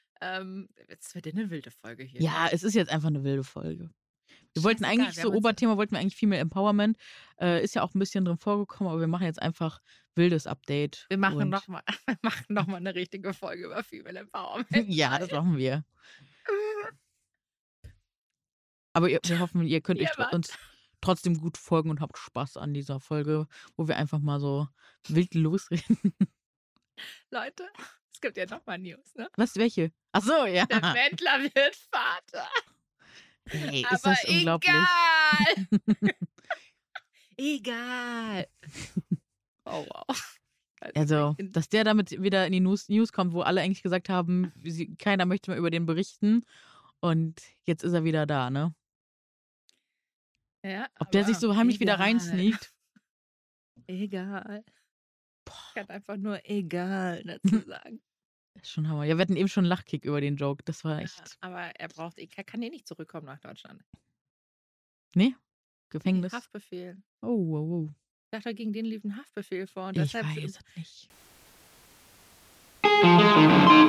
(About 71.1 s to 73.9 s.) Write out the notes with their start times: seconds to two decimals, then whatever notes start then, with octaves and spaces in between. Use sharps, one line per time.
72.85 G#4
73.03 F3
73.18 G#3
73.36 D#3
73.49 F#2 D3
73.67 D#4 C6